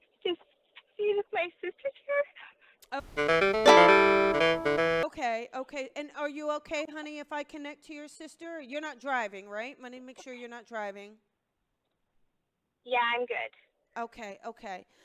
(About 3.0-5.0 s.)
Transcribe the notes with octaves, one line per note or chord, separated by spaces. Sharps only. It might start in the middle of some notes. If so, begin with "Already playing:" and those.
D3
E3
G3
A3
G3 E4 A4 D5
F3
G3
D3
E3
D3
E3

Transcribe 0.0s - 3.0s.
just see if my sister's here.